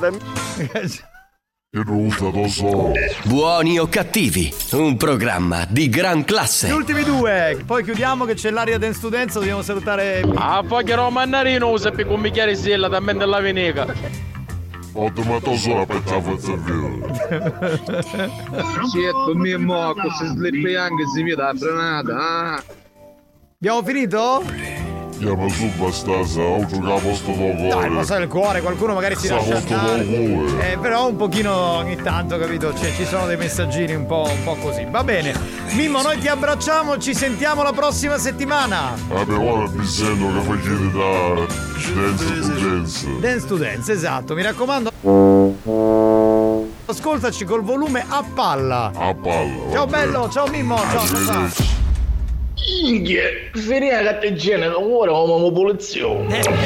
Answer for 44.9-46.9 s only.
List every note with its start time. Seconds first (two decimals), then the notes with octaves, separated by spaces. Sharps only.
45.05 G2
45.67 A2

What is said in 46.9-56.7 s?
ascoltaci col volume a palla. A palla. Ciao bello, ciao Mimmo, ciao ciao. Inghie, finire che te genere ora come popolazione.